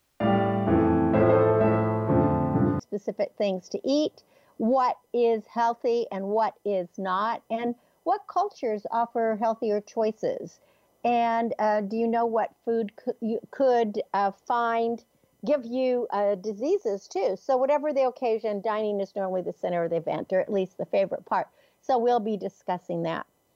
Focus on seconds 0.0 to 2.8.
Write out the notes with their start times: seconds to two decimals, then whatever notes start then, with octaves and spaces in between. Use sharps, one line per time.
0.20 A2 G3 D5 F5
0.66 F2 E3 A3
1.13 A2 F3 A3 C5 E5
1.29 A4 C5
1.44 A4
1.60 A2 F3 A3 C5 E5
2.07 F2 D3 F3 A3
2.54 G2 D3 F3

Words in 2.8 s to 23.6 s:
specific things to eat, what is healthy and what is not, and what cultures offer healthier choices. And uh, do you know what food could, you could uh, find give you uh, diseases too. So, whatever the occasion, dining is normally the center of the event, or at least the favorite part. So, we'll be discussing that.